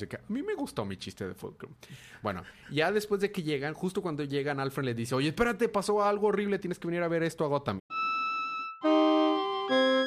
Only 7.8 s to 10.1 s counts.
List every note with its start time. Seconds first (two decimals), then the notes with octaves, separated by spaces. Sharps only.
7.93 E6
8.84 D#4 G4 C6
9.70 C4 G#6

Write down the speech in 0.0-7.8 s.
Que a mí me gustó mi chiste de Fulcrum. Bueno, ya después de que llegan, justo cuando llegan, Alfred le dice, oye, espérate, pasó algo horrible, tienes que venir a ver esto a Gotham.